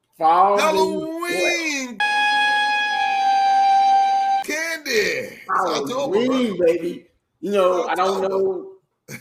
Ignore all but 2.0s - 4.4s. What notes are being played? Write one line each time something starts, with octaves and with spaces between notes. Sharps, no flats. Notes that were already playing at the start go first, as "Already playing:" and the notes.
Already playing: G#5
G5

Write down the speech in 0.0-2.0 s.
fall. Halloween